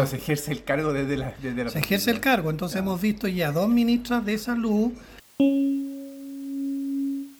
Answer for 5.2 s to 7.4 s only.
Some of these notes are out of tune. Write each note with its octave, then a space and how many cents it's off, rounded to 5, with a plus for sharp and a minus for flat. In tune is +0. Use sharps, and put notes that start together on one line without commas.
C#4 -10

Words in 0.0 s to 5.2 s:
se ejerce el cargo desde la, desde Se ejerce el cargo, entonces hemos visto ya dos ministras de salud,